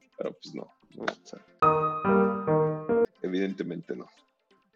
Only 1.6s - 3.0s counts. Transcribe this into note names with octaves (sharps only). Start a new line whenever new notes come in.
D#3 D#6
G3 A#3
D#3
A#3